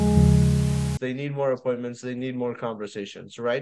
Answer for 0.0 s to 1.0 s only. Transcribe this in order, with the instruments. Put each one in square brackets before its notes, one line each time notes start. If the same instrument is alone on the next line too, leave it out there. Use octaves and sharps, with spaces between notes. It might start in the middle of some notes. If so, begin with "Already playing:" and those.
Already playing: [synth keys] D#2 C#3 F3 [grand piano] G#3
[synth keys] D#2 C#3 F3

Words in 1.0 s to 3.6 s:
They need more appointments. They need more conversations right?